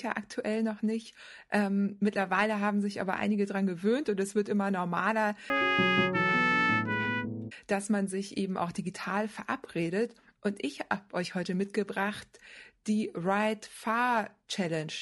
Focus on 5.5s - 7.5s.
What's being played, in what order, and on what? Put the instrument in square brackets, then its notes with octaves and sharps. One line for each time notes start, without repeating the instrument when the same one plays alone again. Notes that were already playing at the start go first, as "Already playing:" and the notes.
Already playing: [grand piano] C#4 [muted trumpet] G#4
[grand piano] F#4
F#3
F#3
[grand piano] E3 [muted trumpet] A4
[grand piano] B3
D4
A2
[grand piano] G#3 [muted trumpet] B4
[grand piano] B3
A2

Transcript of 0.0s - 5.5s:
ja aktuell noch nicht. Ähm, mittlerweile haben sich aber einige dran gewöhnt und es wird immer normaler,